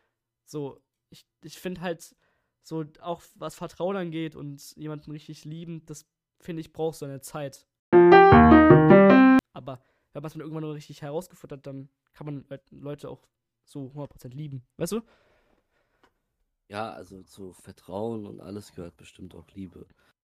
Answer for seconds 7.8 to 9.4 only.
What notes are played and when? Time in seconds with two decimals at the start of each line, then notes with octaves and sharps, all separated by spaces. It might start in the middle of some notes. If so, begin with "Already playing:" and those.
7.93 F3
8.12 G4
8.32 D#2
8.51 D#4
8.70 D#3
8.90 G3
9.10 C4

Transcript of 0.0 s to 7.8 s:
So, ich, ich finde halt, so auch was Vertrauen angeht und jemanden richtig lieben, das finde ich, braucht so eine Zeit.